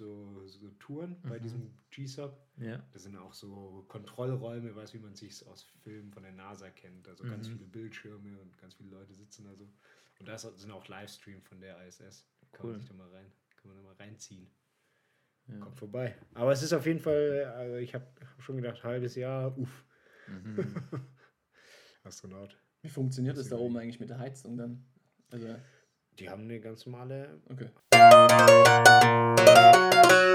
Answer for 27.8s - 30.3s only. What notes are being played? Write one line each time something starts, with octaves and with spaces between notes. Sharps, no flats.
A#2 F5
D#5
A#2 D#5
C5
C#5
A#2 F#5
F#5
A#2
F#3
D#5
F5
F#3 F#5
F5
F4
F#3 F#4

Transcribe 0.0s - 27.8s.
so, so Touren bei Mhm. diesem GSOC. Ja. Das sind auch so Kontrollräume, weiß wie man sich aus Filmen von der NASA kennt. Also ganz Mhm. viele Bildschirme und ganz viele Leute sitzen da so. Und da sind auch Livestream von der ISS. Kann Cool. man sich da mal rein, kann man da mal reinziehen. Kommt vorbei. Aber es ist auf jeden Fall, also ich habe hab schon gedacht, halbes Jahr, uff. Mhm. Astronaut. Wie funktioniert das da oben eigentlich mit der Heizung dann? Also, Die haben eine ganz normale Okay.